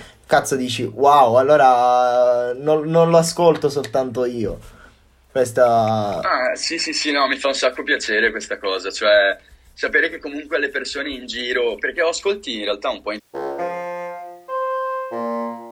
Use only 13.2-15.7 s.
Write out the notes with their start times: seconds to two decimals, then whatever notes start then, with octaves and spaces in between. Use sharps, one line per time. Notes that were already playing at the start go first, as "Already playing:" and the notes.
13.33 C#2
13.58 F3
14.48 C5
15.11 A#2